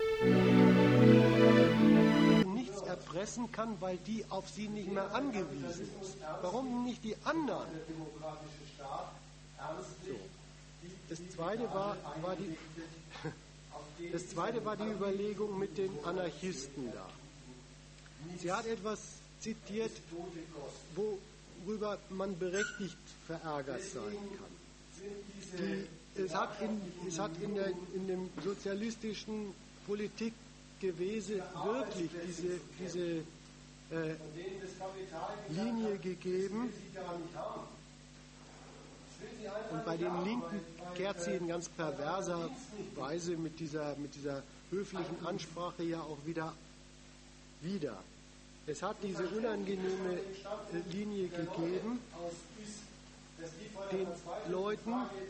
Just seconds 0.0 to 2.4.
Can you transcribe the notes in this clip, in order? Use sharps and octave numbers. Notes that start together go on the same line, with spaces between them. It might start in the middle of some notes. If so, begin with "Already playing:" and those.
Already playing: A4
B2 F#3 B3 D4
B2 A3 E4 B4
D5
E3 A3 D4
B5